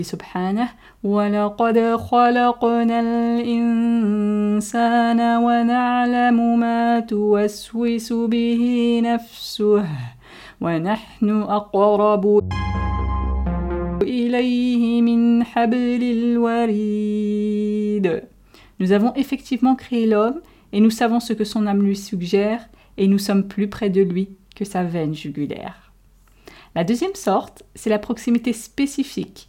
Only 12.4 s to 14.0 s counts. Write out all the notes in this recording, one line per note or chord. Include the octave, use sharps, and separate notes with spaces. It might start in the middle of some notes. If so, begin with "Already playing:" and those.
Already playing: F#2
C2 G#5 C6
C2
C2
C2
F3
F3